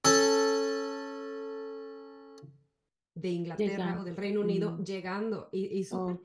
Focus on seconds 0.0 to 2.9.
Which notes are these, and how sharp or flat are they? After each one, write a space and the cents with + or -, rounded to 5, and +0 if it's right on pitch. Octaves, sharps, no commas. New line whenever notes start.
C#4 -15 A4 +0